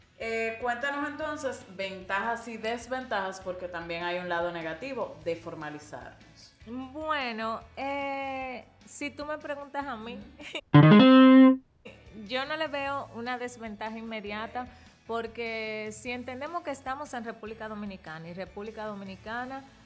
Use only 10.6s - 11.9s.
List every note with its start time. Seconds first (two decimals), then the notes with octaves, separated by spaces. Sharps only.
10.74 D3
10.83 D#3
10.91 G#3
10.99 C4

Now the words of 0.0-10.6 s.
Eh, cuéntanos entonces ventajas y desventajas, porque también hay un lado negativo de formalizar. Bueno, eh, si tú me preguntas a mí,